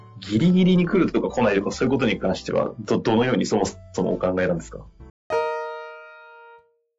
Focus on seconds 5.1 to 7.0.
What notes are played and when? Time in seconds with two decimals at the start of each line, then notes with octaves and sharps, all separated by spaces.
5.30 A#4 D#5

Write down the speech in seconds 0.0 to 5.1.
ギリギリに来るとか来ないとかそういうことに関しては、ど、どのようにそもそもお考えなんですか？